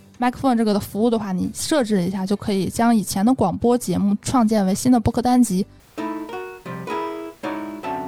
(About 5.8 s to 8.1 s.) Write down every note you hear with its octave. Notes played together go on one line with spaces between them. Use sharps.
A3 D#4 E4
F#4 A#4
C3 F3 G3
E4 G#4 A#4 B4
G#3 D#4 E4 F#4 C#5 D5
F#2 D3 C4 C#4 E5 A5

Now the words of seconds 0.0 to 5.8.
Microphone 这个的服务的话，你设置一下就可以将以前的广播节目创建为新的播客单集，